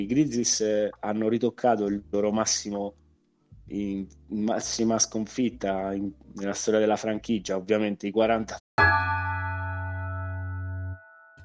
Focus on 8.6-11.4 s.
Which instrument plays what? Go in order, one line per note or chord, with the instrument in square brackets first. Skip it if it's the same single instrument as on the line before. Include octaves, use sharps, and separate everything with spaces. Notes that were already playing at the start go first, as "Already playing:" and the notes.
[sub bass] F#2 [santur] E5 G#5 [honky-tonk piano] A5 D6 G#6 [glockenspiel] F#6